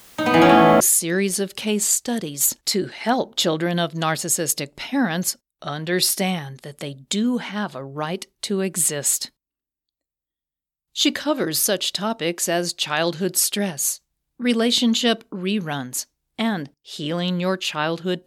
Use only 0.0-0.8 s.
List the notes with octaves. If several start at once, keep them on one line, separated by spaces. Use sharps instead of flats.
D#4
B3
E3
C#4
A3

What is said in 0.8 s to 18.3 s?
series of case studies to help children of narcissistic parents understand that they do have a right to exist. She covers such topics as childhood stress, relationship reruns, and healing your childhood